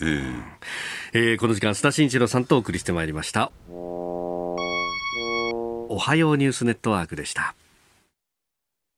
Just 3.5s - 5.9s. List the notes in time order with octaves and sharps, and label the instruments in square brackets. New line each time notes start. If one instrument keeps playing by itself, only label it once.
[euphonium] F2
[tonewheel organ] C#6
[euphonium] A#2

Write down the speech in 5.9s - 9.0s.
おはようニュースネットワークでした。